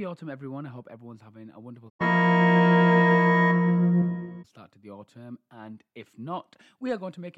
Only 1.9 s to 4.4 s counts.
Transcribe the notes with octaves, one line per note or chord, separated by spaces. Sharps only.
F3 A#3 E4 D#5 C#6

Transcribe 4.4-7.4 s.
start to the autumn. And if not, we are going to make